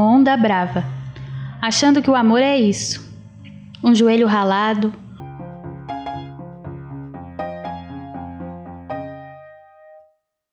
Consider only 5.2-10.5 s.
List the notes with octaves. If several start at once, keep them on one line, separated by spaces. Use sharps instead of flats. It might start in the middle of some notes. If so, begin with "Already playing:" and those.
Already playing: C#2 G5
F3
C#2
C#3 F5 G#5
F5 G#5
C#2
F3
C#2
C#3
F2
F3 D#5 G5
F2 F5 G#5
C#3
F2
F3
F2
C#3 D#5 G5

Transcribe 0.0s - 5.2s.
onda brava, achando que o amor é isso. Um joelho ralado,